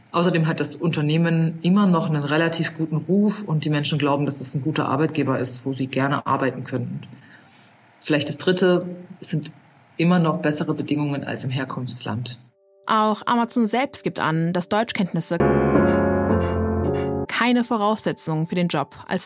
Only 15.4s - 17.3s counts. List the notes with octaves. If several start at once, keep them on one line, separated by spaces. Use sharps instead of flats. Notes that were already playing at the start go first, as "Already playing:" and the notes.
Already playing: D2 C#3 G#3 B3 F4
F#1 F#2 F3 G#3 C#4
F1 F2 F3 A3 F4
C#3 F#3 C#4 G#4